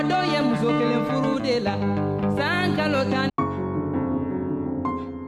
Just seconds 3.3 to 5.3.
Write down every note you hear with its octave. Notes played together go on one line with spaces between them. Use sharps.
F#1 C#6
F#3
D3
F2
F#1
F#3
D3
F2
E2 C6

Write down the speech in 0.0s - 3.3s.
dɔ ye muso kelen furu de la san kalo tan